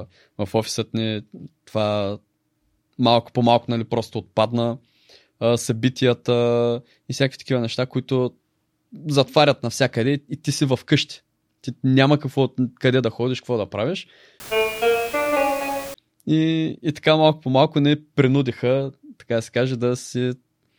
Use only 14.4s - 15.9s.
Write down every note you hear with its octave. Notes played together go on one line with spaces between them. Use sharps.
A3
A#3
D4
D4
C#4
C#4